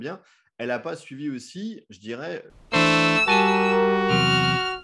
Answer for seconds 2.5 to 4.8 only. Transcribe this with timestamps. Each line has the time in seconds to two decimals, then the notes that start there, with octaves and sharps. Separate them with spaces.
2.73 E3 A3 D4 C5 E6
3.28 G3 F#4 G4 A#4 G#5 A5
4.10 E2 C3 F#3 F6